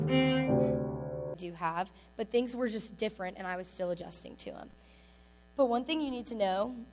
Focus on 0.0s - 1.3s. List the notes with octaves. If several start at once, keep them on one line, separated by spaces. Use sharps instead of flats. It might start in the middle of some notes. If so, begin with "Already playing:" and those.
Already playing: D#2 D3 G3 A#3
C4
D2 C3 G3 D4 G4